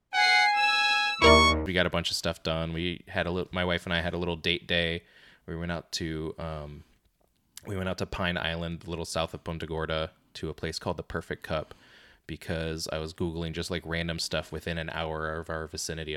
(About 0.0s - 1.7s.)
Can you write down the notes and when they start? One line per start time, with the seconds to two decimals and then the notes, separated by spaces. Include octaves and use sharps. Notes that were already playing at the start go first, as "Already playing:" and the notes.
0.14 F#5 G#5 C7
0.55 G#5 E6
1.22 D#2 E4 A#4 D5 C#6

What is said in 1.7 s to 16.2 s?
We got a bunch of stuff done. We had a little. My wife and I had a little date day. We went out to um, we went out to Pine Island, a little south of Punta Gorda, to a place called the Perfect Cup because I was googling just like random stuff within an hour of our vicinity.